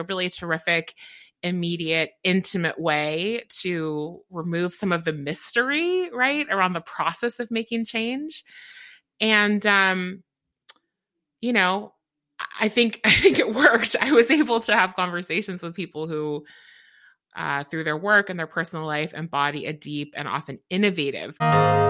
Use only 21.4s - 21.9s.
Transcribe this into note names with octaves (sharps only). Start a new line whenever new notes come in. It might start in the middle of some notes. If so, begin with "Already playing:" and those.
Already playing: D#3 A#3 D#4 D#5
G#2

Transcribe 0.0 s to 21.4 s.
really terrific immediate, intimate way to remove some of the mystery, right, around the process of making change. And, um, you know, I think I think it worked. I was able to have conversations with people who, uh, through their work and their personal life, embody a deep and often innovative